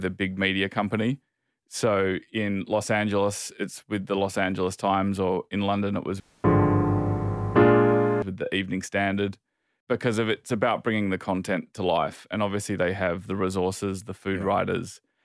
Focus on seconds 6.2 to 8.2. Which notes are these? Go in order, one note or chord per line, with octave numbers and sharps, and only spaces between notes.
G#1 G2 D3 F3 G#3
A#2 G#3 D4 F4 G#4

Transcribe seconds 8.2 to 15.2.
with the Evening Standard, because of it's about bringing the content to life. And obviously, they have the resources, the food Yeah. writers,